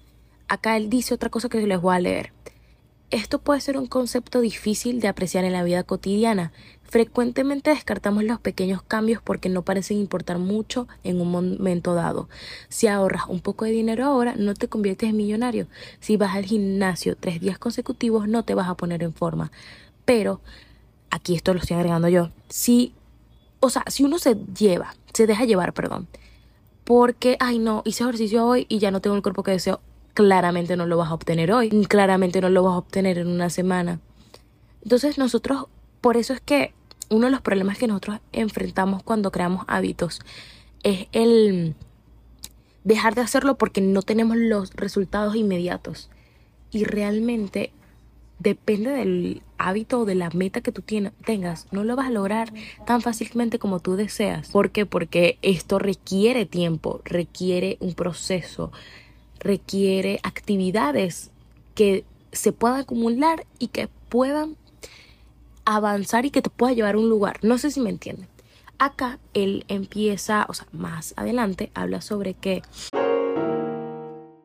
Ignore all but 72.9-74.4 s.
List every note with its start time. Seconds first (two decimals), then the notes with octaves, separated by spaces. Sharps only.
72.93 C#4 F#4 G#4 A#4 C5 C#5
73.36 D#3 A#3 E4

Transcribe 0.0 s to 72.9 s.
acá él dice otra cosa que les voy a leer. Esto puede ser un concepto difícil de apreciar en la vida cotidiana. Frecuentemente descartamos los pequeños cambios porque no parecen importar mucho en un momento dado. Si ahorras un poco de dinero ahora, no te conviertes en millonario. Si vas al gimnasio tres días consecutivos, no te vas a poner en forma. Pero, aquí esto lo estoy agregando yo, si, o sea, si uno se lleva, se deja llevar, perdón, porque, ay no, hice ejercicio hoy y ya no tengo el cuerpo que deseo, claramente no lo vas a obtener hoy, claramente no lo vas a obtener en una semana. Entonces nosotros, por eso es que uno de los problemas que nosotros enfrentamos cuando creamos hábitos es el dejar de hacerlo porque no tenemos los resultados inmediatos. Y realmente depende del hábito o de la meta que tú tengas, no lo vas a lograr tan fácilmente como tú deseas. ¿Por qué? Porque esto requiere tiempo, requiere un proceso, requiere actividades que se puedan acumular y que puedan avanzar y que te pueda llevar a un lugar. No sé si me entienden. Acá él empieza, o sea, más adelante habla sobre que